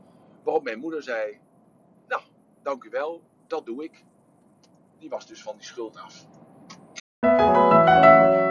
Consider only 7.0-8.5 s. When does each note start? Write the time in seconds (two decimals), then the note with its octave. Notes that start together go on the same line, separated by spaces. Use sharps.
7.23 B3 E5
7.39 G#4 G#5
7.47 F#3
7.55 B4 B5
7.71 E3 E5 E6
7.87 F#5 F#6
7.95 C#4
8.03 E5 E6
8.19 F#3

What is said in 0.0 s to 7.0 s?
Waarop mijn moeder zei: Nou, dank u wel, dat doe ik. Die was dus van die schuld af.